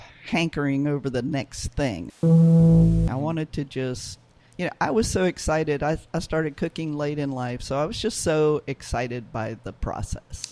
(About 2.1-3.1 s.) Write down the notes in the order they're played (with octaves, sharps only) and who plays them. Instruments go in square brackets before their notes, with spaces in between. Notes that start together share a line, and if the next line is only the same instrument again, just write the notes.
[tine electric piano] E3
A1